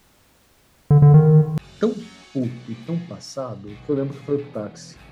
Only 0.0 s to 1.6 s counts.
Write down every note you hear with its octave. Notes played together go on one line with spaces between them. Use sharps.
D3
D3
D#3